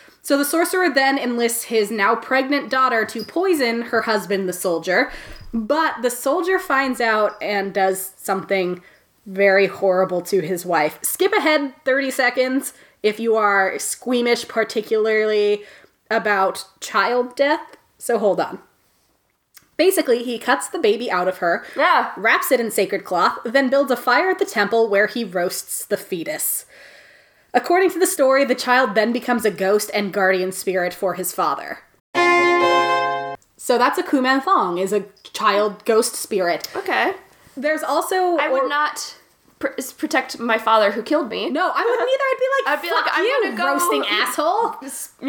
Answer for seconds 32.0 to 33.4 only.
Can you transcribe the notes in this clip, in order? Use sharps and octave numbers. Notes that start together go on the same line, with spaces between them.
C#3 F4
C#3
C#3 C5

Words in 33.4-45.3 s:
So that's a Kuman Thong, is a child ghost spirit. Okay. There's also I would or- not pr- protect my father who killed me. No, I wouldn't either. I'd be like, I'd be like, I'm you, gonna go- roasting asshole.